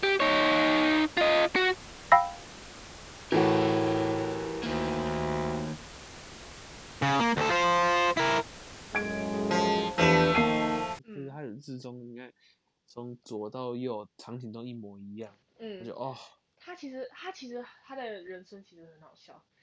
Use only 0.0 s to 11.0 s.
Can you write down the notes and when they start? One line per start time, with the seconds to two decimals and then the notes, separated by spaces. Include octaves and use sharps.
0.03 G4
0.20 D#4 C#5
1.17 F4 D#5
1.56 F#4
2.12 F5 G5 B5 E6 A#6
3.32 A2 E3 A3 F#4 G4 A#4
4.63 D2 D#3 A#3
7.02 C#3
7.20 A#3
7.37 D2 A4
7.49 F4 C5
8.17 E4 A#4
8.95 F#2 A2 G#3 G#6 D7
9.51 F3
9.98 E2 F3 A3 D4 G4 B4 E7
10.35 D#3 A#3 C7 D#7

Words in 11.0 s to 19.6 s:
就是他的至中，你看从左到右场景都一模一样，嗯，就哦，他其实他其实他的人生其实很好笑，